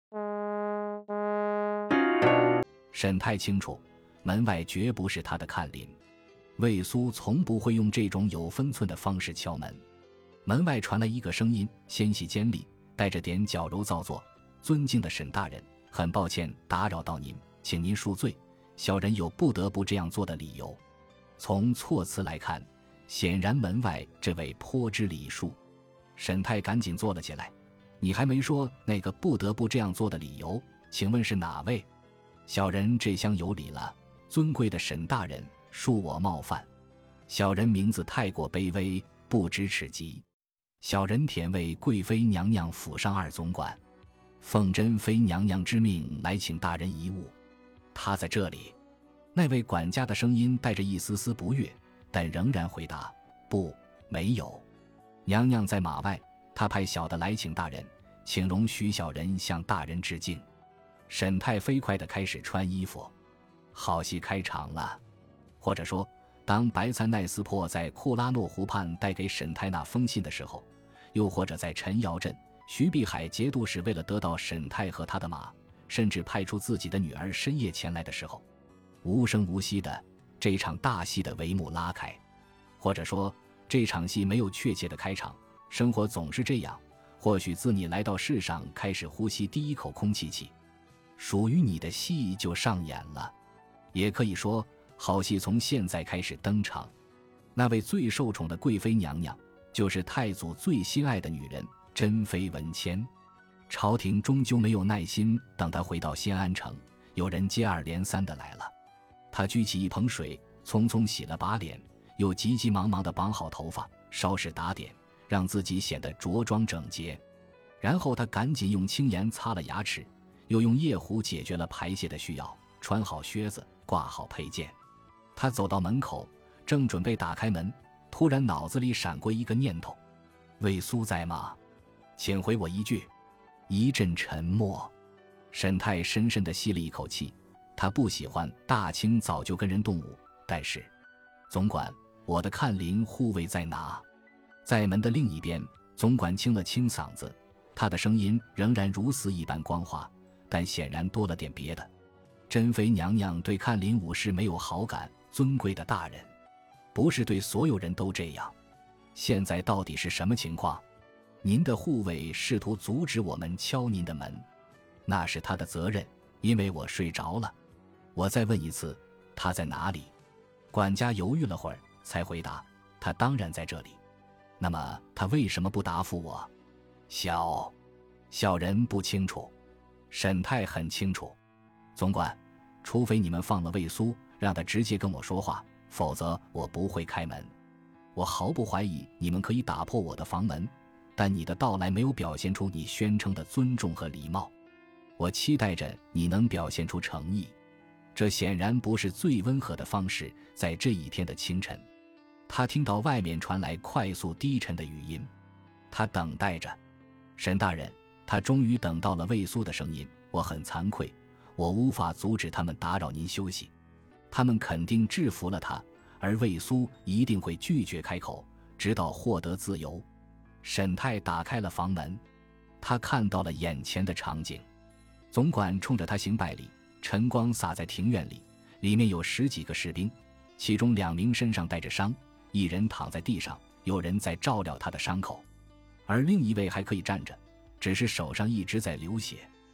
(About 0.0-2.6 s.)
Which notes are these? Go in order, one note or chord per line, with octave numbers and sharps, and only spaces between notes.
G#3
G#3
C#4 D#4 F4 F#4
B2 D4 C#5